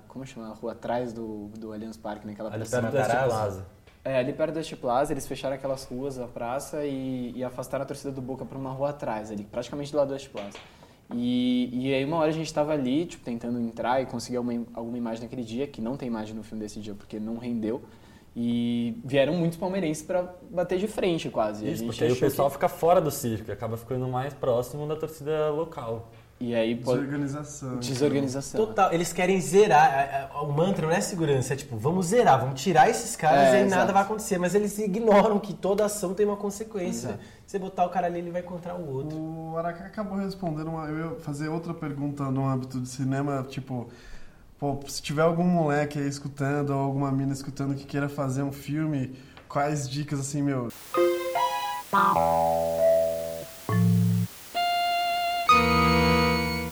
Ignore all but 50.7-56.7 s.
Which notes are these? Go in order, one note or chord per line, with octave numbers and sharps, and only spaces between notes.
F4 C5 D#6
F5 G#5 A#5 B5
F3 G3
E2
E5
A2 F3
F5
D#2 E3 A#3 B4 D#6 C#7